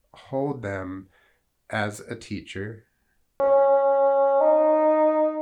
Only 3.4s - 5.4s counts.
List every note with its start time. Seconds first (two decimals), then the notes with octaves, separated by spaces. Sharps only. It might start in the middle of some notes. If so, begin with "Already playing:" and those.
Already playing: C#4
4.41 D#4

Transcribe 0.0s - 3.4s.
hold them as a teacher?